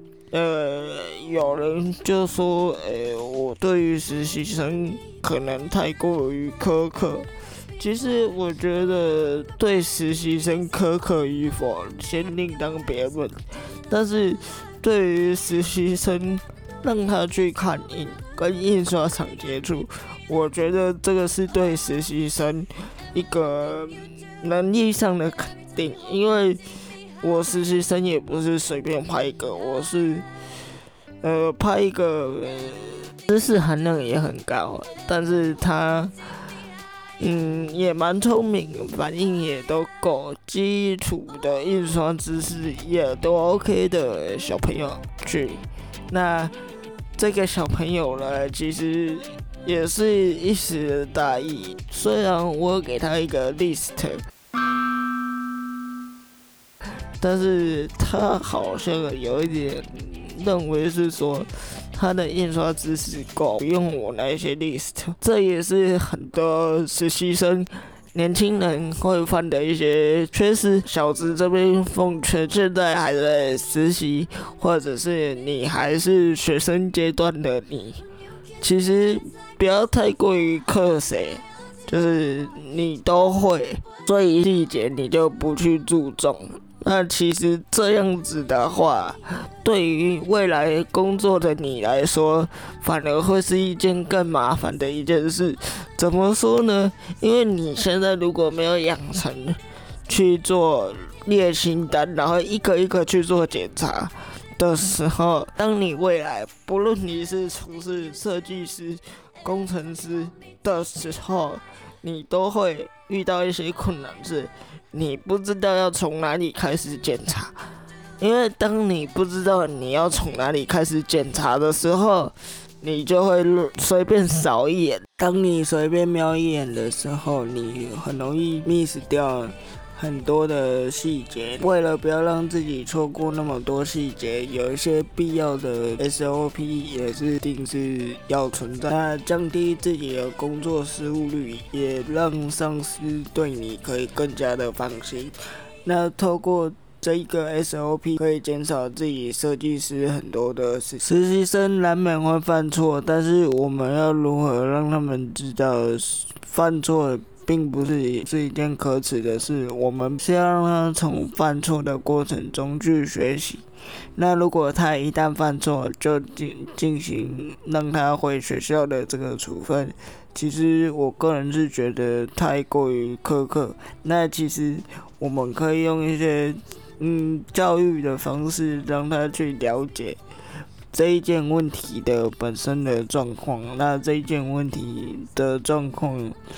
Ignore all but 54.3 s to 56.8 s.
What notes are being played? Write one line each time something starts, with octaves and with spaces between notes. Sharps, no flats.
B3 D6 E6 G6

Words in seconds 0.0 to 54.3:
呃，有人就说，呃，我对于实习生可能太过于苛刻。其实我觉得对实习生苛刻与否，先另当别论。但是对于实习生，让他去看印，跟印刷厂接触，我觉得这个是对实习生一个能力上的肯定。因为我实习生也不是随便拍一个，我是呃拍一个知识含量也很高，但是他。嗯，也蛮聪明，反应也都够，基础的印刷知识也都 OK 的小朋友 去。那这个小朋友呢，其实也是一时大意。虽然我给他一个 list，